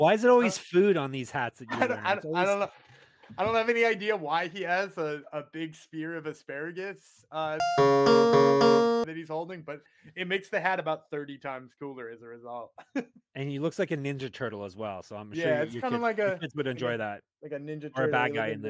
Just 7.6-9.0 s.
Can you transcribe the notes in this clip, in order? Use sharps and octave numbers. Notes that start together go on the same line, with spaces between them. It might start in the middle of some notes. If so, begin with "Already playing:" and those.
Already playing: F5
C#3
A#3
C#3
A#3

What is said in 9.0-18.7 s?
that he's holding, but it makes the hat about 30 times cooler as a result. And he looks like a ninja turtle as well. So I'm sure Yeah, you- it's your kinda like a- kids would like enjoy a- that. Like a ninja Turtle. Or a bad guy in the.